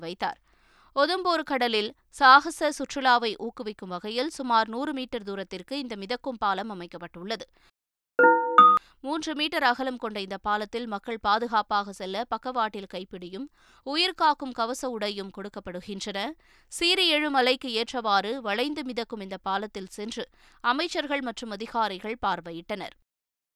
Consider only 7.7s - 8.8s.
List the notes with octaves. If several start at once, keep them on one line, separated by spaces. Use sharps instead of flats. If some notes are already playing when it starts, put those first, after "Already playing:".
E4 B4
D#6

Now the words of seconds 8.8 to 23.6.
மூன்று மீட்டர் அகலம் கொண்ட இந்த பாலத்தில் மக்கள் பாதுகாப்பாக செல்ல பக்கவாட்டில் கைப்பிடியும் உயிர்காக்கும் கவச உடையும் கொடுக்கப்படுகின்றன. சீறி எழுமலைக்கு ஏற்றவாறு வளைந்து மிதக்கும் இந்த பாலத்தில் சென்று அமைச்சர்கள் மற்றும் அதிகாரிகள் பார்வையிட்டனர்.